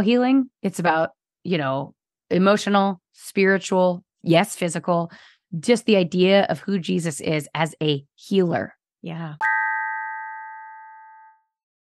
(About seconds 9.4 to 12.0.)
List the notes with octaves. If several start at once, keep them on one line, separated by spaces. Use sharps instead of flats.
A5 D#6 G6 G#6 A#6 B6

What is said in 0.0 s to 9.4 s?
healing, it's about, you know, emotional, spiritual, yes, physical, just the idea of who Jesus is as a healer Yeah.